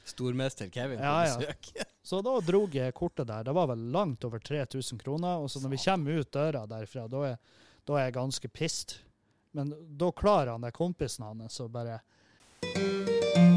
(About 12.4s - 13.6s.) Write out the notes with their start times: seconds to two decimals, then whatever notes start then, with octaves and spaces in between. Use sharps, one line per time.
12.63 B4
12.75 G3
13.07 A#4
13.22 D5
13.35 F3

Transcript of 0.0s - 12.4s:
Stormester Kevin på Ja, ja. besøk. Så da dro jeg kortet der. Det var vel langt over 3000 kroner. Og så når vi kommer ut døra derfra, da er, da er jeg ganske pissed. Men da klarer han det kompisen hans å bare